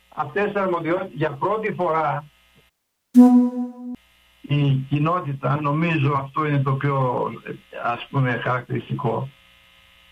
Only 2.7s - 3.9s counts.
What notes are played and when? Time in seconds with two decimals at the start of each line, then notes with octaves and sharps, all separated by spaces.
3.15 B3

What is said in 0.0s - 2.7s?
αυτές τις αρμοδιότητες για πρώτη φορά